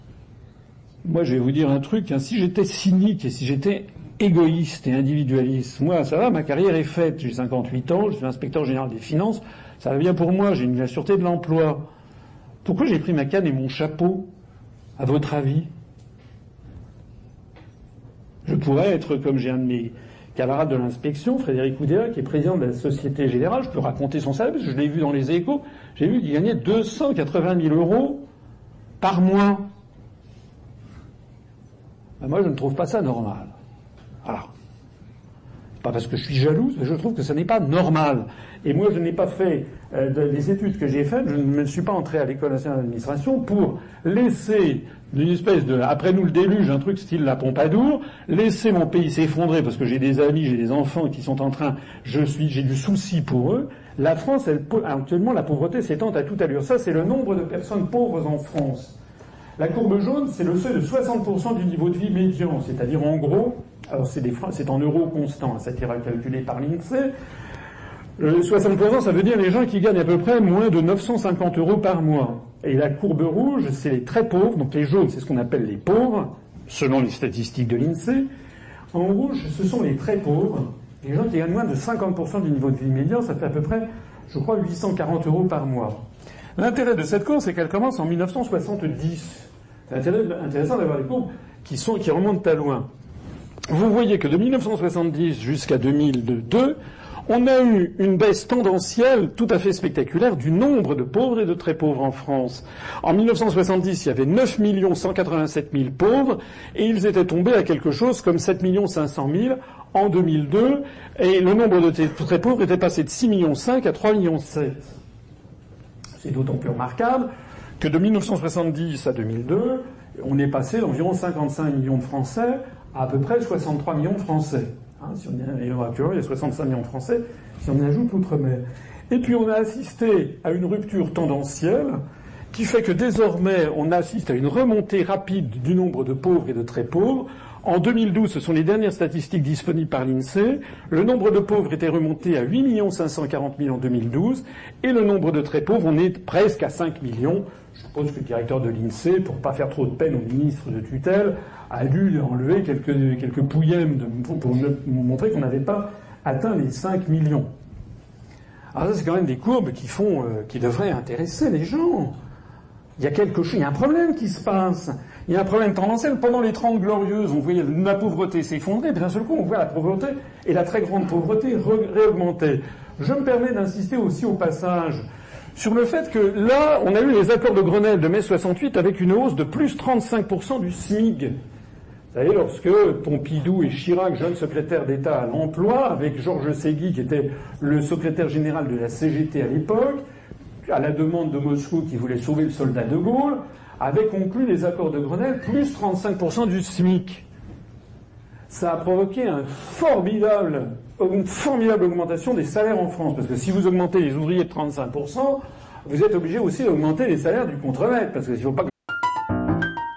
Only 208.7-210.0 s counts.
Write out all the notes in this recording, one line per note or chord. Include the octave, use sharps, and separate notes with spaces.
F6
B5
A5
B1
A1
G6
A#5